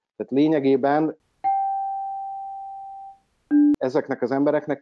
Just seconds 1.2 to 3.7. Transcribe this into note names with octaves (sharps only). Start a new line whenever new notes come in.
G5
D4